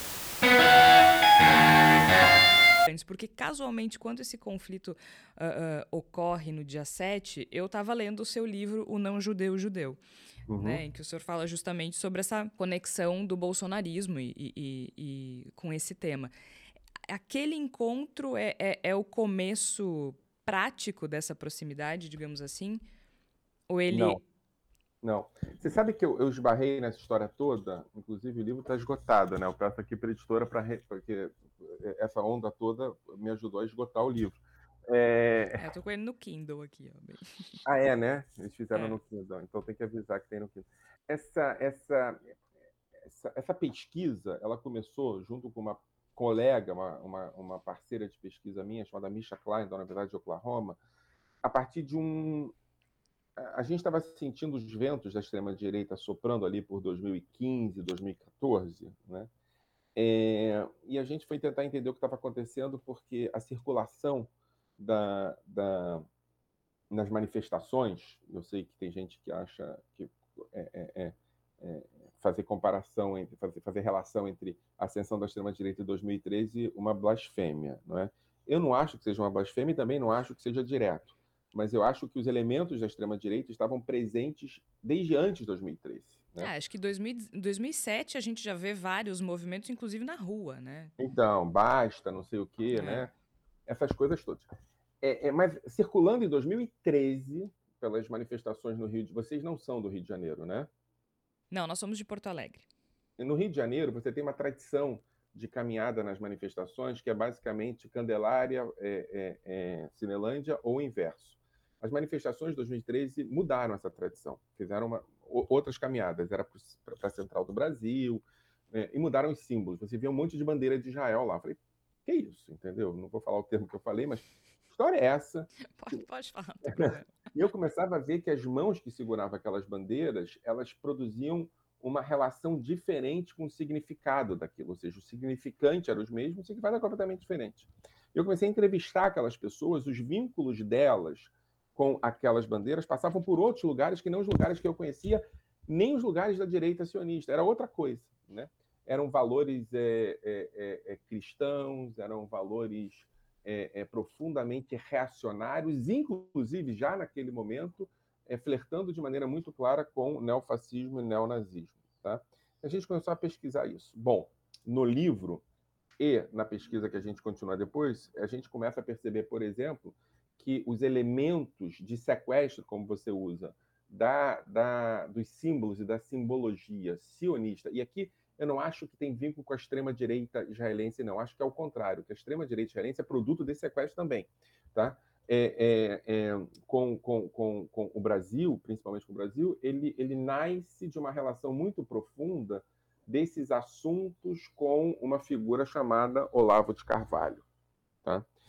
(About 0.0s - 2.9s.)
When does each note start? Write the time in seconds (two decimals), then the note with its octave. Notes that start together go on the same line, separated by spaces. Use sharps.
0.43 B3
0.59 E4 F#5
1.23 G#5
1.40 D#2
2.08 F#2
2.22 F5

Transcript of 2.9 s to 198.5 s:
antes? Porque, casualmente, quando esse conflito uh, uh, ocorre no dia 7, eu estava lendo o seu livro O Não Judeu Judeu, uhum. né, em que o senhor fala justamente sobre essa conexão do bolsonarismo e, e, e com esse tema. Aquele encontro é, é, é o começo prático dessa proximidade, digamos assim? Ou ele. Não não. Você sabe que eu, eu esbarrei nessa história toda, inclusive o livro está esgotado, né? Eu peço aqui para a editora, pra re... porque essa onda toda me ajudou a esgotar o livro. É... é eu estou com ele no Kindle aqui. Ó. Ah, é, né? Eles fizeram é. no Kindle, então tem que avisar que tem no Kindle. Essa, essa, essa, essa pesquisa, ela começou junto com uma colega, uma, uma, uma parceira de pesquisa minha, chamada Misha Klein, da Universidade de Oklahoma, a partir de um, a gente estava sentindo os ventos da extrema-direita soprando ali por 2015, 2014, né? É, e a gente foi tentar entender o que estava acontecendo porque a circulação da, da, nas manifestações, eu sei que tem gente que acha que é, é, é, é fazer comparação, entre, fazer, fazer relação entre a ascensão da extrema-direita em 2013 uma blasfêmia, não é? Eu não acho que seja uma blasfêmia e também não acho que seja direto mas eu acho que os elementos da extrema-direita estavam presentes desde antes de 2013. Né? É, acho que em 2007 a gente já vê vários movimentos, inclusive na rua, né? Então, basta, não sei o quê, é. né? Essas coisas todas. É, é, mas circulando em 2013 pelas manifestações no Rio de Vocês não são do Rio de Janeiro, né? Não, nós somos de Porto Alegre. No Rio de Janeiro, você tem uma tradição de caminhada nas manifestações que é basicamente Candelária, é, é, é Cinelândia ou inverso. As manifestações de 2013 mudaram essa tradição, fizeram uma, outras caminhadas, era para a Central do Brasil, né, e mudaram os símbolos. Você via um monte de bandeira de Israel lá. Eu falei, que isso, entendeu? Não vou falar o termo que eu falei, mas história é essa. Pode, pode falar. e eu começava a ver que as mãos que seguravam aquelas bandeiras, elas produziam uma relação diferente com o significado daquilo, ou seja, o significante era os mesmos, o significado era completamente diferente. Eu comecei a entrevistar aquelas pessoas, os vínculos delas com aquelas bandeiras passavam por outros lugares que não os lugares que eu conhecia, nem os lugares da direita sionista, era outra coisa, né? Eram valores é, é, é, é cristãos, eram valores é, profundamente reacionários, inclusive já naquele momento flertando de maneira muito clara com neofascismo e neonazismo. Tá? A gente começou a pesquisar isso. Bom, no livro e na pesquisa que a gente continua depois, a gente começa a perceber, por exemplo, que os elementos de sequestro, como você usa, da, da, dos símbolos e da simbologia sionista, e aqui eu não acho que tem vínculo com a extrema-direita israelense, não. Acho que é o contrário, que a extrema-direita israelense é produto desse sequestro também. Tá? É, é, é, com, com, com, com, o Brasil, principalmente com o Brasil, ele, ele nasce de uma relação muito profunda desses assuntos com uma figura chamada Olavo de Carvalho. Tá?